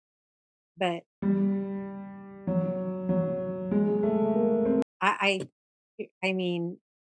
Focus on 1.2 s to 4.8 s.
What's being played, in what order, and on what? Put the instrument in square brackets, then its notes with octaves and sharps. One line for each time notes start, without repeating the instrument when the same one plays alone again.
[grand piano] G3
F#3
F#3
G#3
A3
A#3
C4